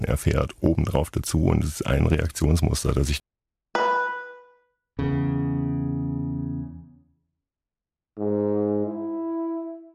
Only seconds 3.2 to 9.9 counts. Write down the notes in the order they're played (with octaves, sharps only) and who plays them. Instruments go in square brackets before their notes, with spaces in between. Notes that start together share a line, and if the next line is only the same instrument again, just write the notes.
[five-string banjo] B4
[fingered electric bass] E2 C#3
[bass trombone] G#2
E4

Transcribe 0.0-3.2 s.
erfährt, obendrauf dazu und es ist ein Reaktionsmuster, das sich